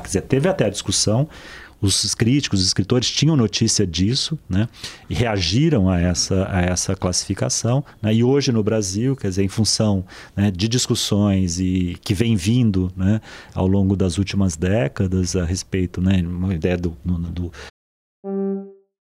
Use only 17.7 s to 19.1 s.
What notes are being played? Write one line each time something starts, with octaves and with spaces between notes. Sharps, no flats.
G3